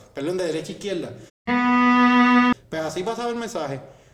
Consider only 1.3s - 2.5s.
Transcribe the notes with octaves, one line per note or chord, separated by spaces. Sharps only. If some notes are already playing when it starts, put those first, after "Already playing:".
B3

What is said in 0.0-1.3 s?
Perdón, de derecha a izquierda.